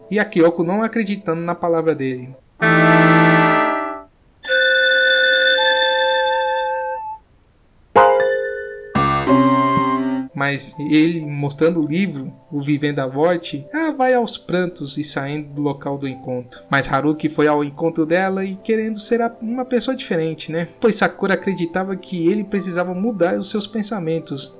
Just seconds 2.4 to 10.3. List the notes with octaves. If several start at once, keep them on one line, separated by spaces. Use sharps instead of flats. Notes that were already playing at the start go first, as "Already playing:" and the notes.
E3 A3 D4 D#4 G4 E5
C5 F#6 A6
A5
G#4 A#4 C5 F5 B5 F#6
A6
C#2 D6
C3 C#4 C6